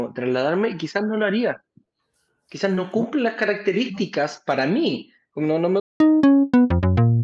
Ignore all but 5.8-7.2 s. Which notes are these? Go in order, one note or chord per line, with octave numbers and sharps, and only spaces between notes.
D#4
C#4
B3
F2
F#2
A#2